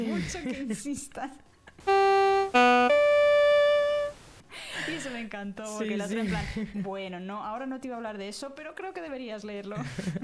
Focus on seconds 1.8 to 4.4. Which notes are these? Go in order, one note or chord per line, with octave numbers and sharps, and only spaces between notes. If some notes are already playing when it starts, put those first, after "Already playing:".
G4
B3
D5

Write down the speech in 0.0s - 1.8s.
mucho que insistan.